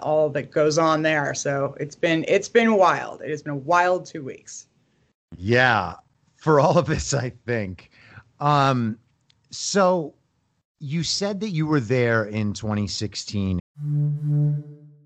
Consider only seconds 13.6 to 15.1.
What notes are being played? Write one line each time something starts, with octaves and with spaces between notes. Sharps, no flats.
D3
D3